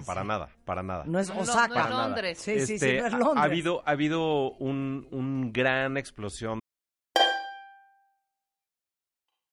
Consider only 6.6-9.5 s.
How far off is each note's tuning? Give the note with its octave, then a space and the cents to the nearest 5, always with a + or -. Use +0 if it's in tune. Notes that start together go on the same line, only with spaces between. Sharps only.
G5 +10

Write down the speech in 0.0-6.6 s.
para nada, para nada. No es no, Osaka. no es Londres. Sí, sí, sí, Este, no es ha- Londres. Ha habido, ha habido un, un gran explosión